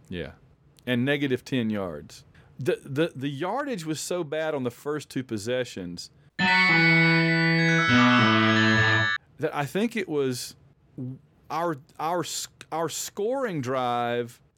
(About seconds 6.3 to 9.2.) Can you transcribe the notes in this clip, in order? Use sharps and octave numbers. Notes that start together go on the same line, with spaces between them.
F#3 A6
B6
C#7
E3 B6
C#7
B6
B6
B6
G#6
F#6
E6
B2 F#6
D6
E6
A2 F#6
G#6
A6
G#6
A2 A6
A6